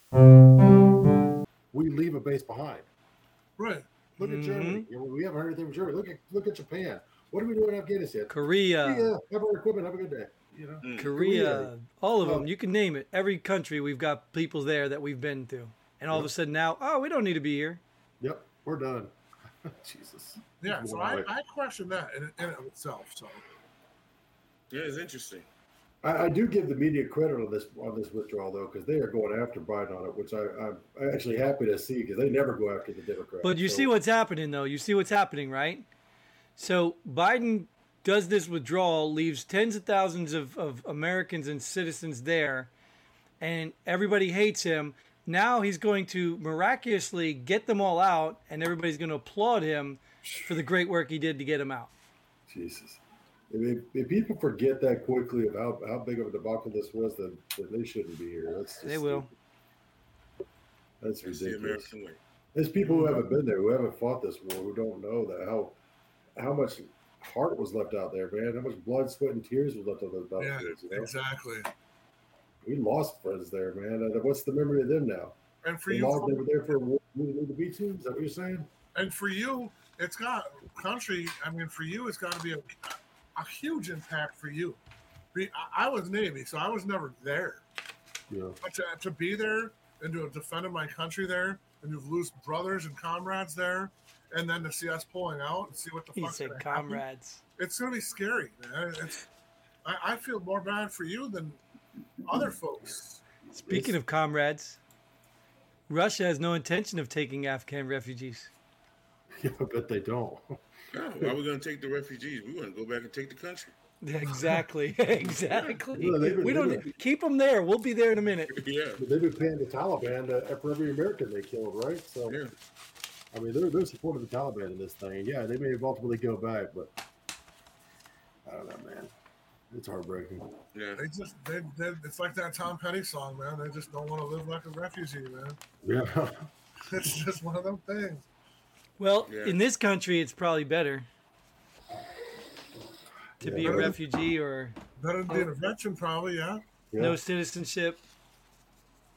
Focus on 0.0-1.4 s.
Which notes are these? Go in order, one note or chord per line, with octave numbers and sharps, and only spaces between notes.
C3
G3
D3